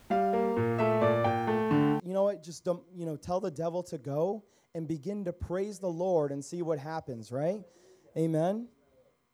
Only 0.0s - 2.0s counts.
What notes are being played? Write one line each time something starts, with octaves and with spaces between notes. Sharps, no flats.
G3 F5
A#3
A#2
A3 E5
A#2 D5
A#2 G5
A3
D3